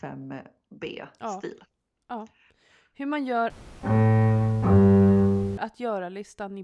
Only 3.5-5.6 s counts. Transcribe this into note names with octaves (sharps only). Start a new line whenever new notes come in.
A2
G2